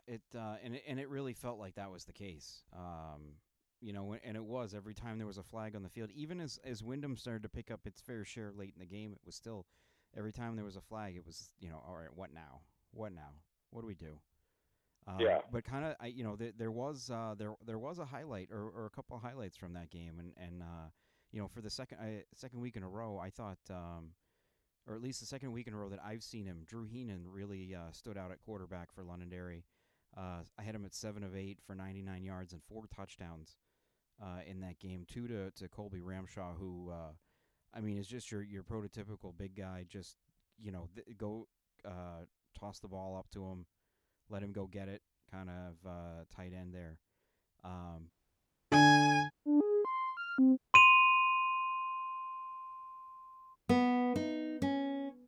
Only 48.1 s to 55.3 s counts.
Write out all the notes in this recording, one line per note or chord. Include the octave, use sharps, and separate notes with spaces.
D3 G#5
D4
G#4
C6
F6
C4
C6 D#7 F7
B3
D#4
C#4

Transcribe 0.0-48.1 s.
it uh, and it, and it really felt like that was the case. Um, you know, and it was every time there was a flag on the field. Even as as Windham started to pick up its fair share late in the game, it was still every time there was a flag, it was you know, all right, what now? What now? What do we do? Um, yeah. But kind of, you know, there, there was uh, there there was a highlight or, or a couple of highlights from that game, and and uh, you know, for the second uh, second week in a row, I thought, um, or at least the second week in a row that I've seen him, Drew Heenan really uh, stood out at quarterback for Londonderry. Uh, I had him at seven of eight for 99 yards and four touchdowns uh, in that game. Two to to Colby Ramshaw, who, I mean, is just your your prototypical big guy. Just you know, th- go toss the ball up to him let him go get it, kind of uh, tight end there. Um,